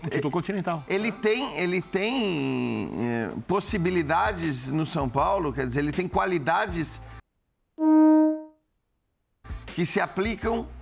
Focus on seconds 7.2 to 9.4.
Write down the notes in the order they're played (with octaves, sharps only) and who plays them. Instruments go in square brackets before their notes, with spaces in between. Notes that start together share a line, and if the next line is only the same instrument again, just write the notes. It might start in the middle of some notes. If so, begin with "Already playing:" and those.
[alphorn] D#4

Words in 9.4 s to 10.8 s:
que se aplicam